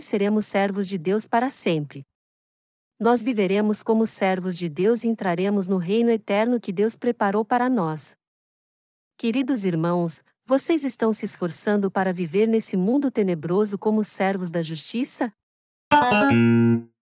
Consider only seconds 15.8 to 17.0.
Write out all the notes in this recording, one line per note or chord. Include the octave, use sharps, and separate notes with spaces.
D4
B3
G#3
C#4
A#2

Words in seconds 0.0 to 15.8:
seremos servos de Deus para sempre. Nós viveremos como servos de Deus e entraremos no reino eterno que Deus preparou para nós. Queridos irmãos, vocês estão se esforçando para viver nesse mundo tenebroso como servos da justiça?